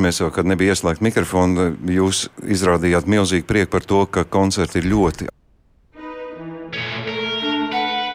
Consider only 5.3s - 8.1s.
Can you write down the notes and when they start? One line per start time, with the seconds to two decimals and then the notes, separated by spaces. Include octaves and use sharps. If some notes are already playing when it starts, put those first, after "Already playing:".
5.98 D#4 B4
6.36 E3
6.73 A#2 A3 C#4
7.08 A#4
7.41 D4
7.72 B4 F#5